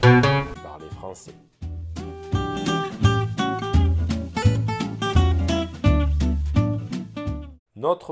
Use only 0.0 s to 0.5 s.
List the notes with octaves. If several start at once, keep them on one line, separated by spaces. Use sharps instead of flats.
B2
C#3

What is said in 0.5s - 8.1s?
parlez français. Notre